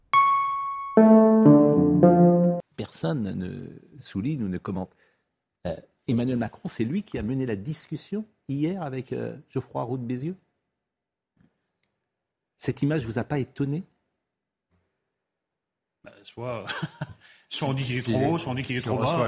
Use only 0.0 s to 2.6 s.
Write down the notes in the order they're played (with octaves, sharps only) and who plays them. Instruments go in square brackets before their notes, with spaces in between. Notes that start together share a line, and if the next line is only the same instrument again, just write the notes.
[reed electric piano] C#6
A3
D3
F2
F3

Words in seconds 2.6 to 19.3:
personne ne souligne ou ne commente. Euh, Emmanuel Macron, c'est lui qui a mené la discussion hier avec euh, Geoffroy Roux de Bézieux. Cette image vous a pas étonné? Bah, soit, soit on dit qu'il est trop haut, soit on dit qu'il est trop bas.